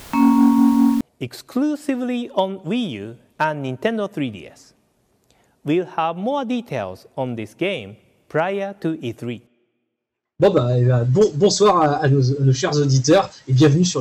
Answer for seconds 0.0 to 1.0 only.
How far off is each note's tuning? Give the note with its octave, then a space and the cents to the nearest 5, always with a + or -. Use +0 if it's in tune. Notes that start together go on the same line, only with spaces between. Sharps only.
A#3 +0 C#4 +0